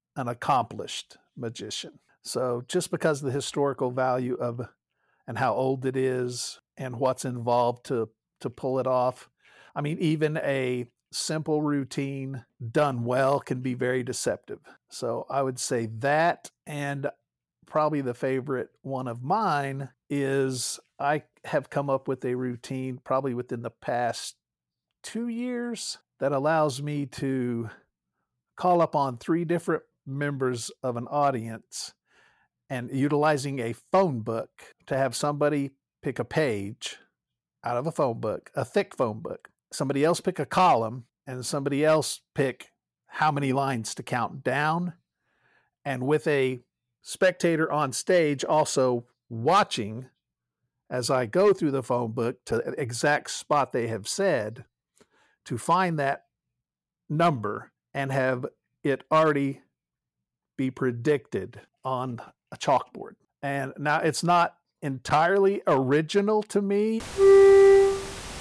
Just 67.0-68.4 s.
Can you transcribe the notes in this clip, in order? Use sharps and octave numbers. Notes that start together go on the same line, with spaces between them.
G4